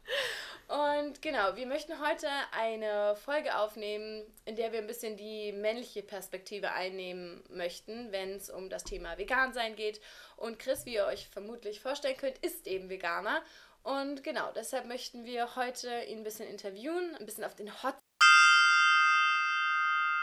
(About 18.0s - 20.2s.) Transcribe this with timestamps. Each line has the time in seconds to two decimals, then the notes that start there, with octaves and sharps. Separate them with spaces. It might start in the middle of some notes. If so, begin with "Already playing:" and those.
18.21 D#6 F6 G6 C7 E7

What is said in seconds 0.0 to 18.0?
Und genau, wir möchten heute eine Folge aufnehmen, in der wir ein bisschen die männliche Perspektive einnehmen möchten, wenn es um das Thema Vegan-Sein geht. Und Chris, wie ihr euch vermutlich vorstellen könnt, ist eben Veganer. Und genau, deshalb möchten wir heute ihn ein bisschen interviewen, ein bisschen auf den Hot